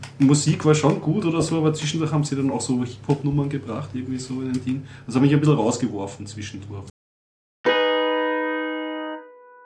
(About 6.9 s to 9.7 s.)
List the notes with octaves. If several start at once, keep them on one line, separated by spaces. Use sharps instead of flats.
D#4 G#4 B4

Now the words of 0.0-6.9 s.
Musik war schon gut oder so, aber zwischendurch haben sie dann auch so Hip-Hop-Nummern gebracht, irgendwie so in ein Ding. Das hat mich ein bisschen rausgeworfen zwischendurch.